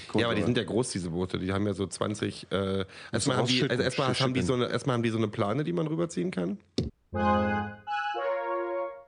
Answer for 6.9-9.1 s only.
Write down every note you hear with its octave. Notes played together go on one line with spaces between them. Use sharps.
F2 G#2 C5 G#5 D#6 F#6
G#5 E6 F#6
F4 A#4 C#5